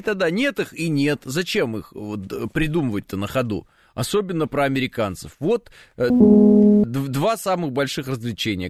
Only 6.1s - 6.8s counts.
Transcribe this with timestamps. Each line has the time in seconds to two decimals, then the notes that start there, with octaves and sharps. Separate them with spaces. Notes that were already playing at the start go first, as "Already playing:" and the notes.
Already playing: B3
6.20 G#3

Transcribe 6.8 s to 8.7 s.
два самых больших развлечения.